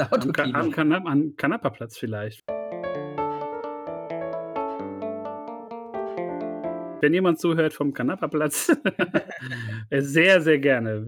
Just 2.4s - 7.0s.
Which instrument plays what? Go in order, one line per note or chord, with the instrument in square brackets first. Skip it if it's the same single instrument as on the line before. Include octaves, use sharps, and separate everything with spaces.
[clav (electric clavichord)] A3 [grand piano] D5
[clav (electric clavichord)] F3
[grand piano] C#5
[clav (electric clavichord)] D3
[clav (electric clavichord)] D4 [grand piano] A4
[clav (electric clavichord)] D4
[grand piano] A#4
[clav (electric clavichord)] D4
[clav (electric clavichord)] E3 [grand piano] D5
[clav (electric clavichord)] E3
[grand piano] C#5
[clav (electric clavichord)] E4
[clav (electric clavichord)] C#4 [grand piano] A4
[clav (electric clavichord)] G2
A3
D4
A#3
A#3
[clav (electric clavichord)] A3 [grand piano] G4
[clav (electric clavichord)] F3
[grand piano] D4
[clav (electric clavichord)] A3
[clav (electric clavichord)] F3 [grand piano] E4